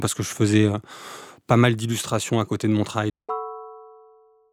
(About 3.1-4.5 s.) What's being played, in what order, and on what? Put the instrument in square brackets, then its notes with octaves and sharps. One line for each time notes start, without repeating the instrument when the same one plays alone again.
[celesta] A4 F#5 B5 C#6 E6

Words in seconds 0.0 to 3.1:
parce que je faisais euh, pas mal d'illustrations à côté de mon travail